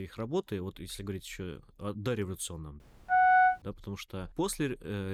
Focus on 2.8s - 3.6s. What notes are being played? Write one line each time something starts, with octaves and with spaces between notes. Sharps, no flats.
F#5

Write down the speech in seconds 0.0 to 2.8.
их работы, вот если говорить еще о дореволюционном,